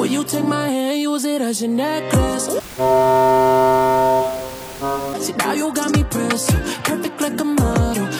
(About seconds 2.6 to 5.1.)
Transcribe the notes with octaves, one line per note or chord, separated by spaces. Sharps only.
C3
C#3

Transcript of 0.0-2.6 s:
Will you take my hand, use it as your necklace?